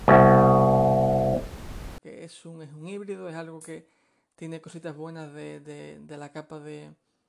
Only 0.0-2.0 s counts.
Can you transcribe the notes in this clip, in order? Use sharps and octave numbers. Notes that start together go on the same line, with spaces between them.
C2 B2